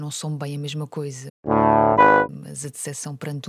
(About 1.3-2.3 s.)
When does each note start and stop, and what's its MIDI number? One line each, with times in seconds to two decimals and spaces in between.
1.46 1.94 38
1.46 1.94 45
1.96 2.21 32
1.96 2.21 71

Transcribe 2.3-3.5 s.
mas a decepção perante